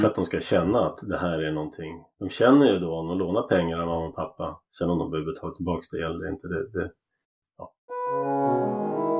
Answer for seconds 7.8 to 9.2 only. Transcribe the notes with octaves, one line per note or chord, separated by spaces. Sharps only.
B4
C#3
C#4
B2
G#3
D#3
E4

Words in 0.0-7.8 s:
för att de ska känna att det här är någonting. De känner ju då om de lånar pengar av mamma och pappa. Sen om de behöver betala tillbaka det eller inte. Det, det, ja.